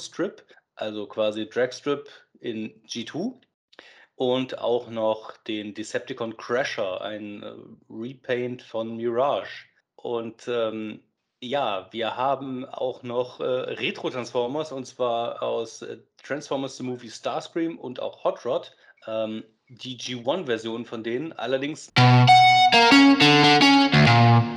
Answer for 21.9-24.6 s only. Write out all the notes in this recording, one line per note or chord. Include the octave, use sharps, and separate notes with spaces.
B2
F#5
A#3
C#4
D3
D3
C#4
D2
A#2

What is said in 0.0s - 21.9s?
Strip, also quasi Dragstrip in G2. Und auch noch den Decepticon Crasher, ein äh, Repaint von Mirage. Und ähm, ja, wir haben auch noch äh, Retro-Transformers und zwar aus äh, Transformers The Movie Starscream und auch Hot Rod. Ähm, die G1-Version von denen, allerdings